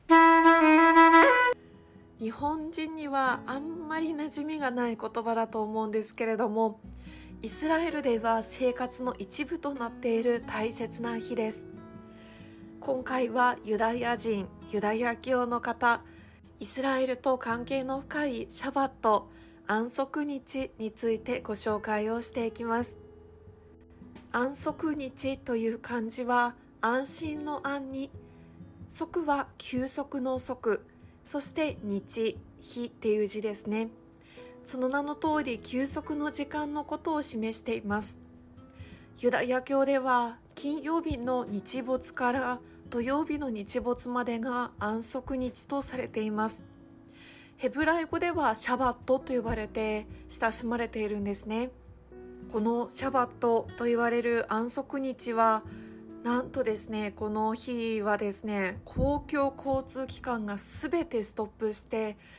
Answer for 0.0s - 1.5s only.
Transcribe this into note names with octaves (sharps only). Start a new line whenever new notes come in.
E4
E4
D#4
E4
E4
E4
C#5
B4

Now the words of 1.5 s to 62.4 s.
日本人にはあんまり馴染みがない言葉だと思うんですけれども、イスラエルでは生活の一部となっている大切な日です。今回はユダヤ人、ユダヤ教の方、イスラエルと関係の深いシャバット、安息日についてご紹介をしていきます。安息日という漢字は安心の安に、息は休息の息、そして日、日っていう字ですね。その名の通り休息の時間のことを示しています。ユダヤ教では金曜日の日没から土曜日の日没までが安息日とされています。ヘブライ語ではシャバットと呼ばれて親しまれているんですね。このシャバットと言われる安息日はなんとですねこの日はですね公共交通機関が全てストップして